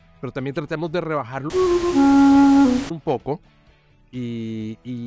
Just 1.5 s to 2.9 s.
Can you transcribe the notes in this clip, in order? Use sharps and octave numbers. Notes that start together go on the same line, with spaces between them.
F#4
F4
F4
C#4
B3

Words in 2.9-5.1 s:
un poco y